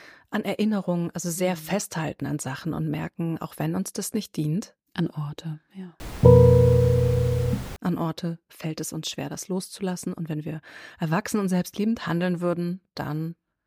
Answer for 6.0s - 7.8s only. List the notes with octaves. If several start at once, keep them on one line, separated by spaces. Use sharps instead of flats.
F2 B2 A#4 B4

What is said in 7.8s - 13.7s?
An Orte fällt es uns schwer, das loszulassen. Und wenn wir erwachsen und selbstliebend handeln würden, dann